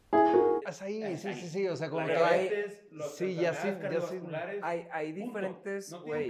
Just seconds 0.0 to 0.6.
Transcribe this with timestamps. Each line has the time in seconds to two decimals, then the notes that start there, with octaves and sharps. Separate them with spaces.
0.13 E4 G#4
0.33 F#4 A#4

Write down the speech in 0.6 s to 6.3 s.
Es- Es ahí, es sí, ahí. sí, sí. O sea, como que hay. los sí, ya sí, ya sí. hay, hay diferentes, No güey.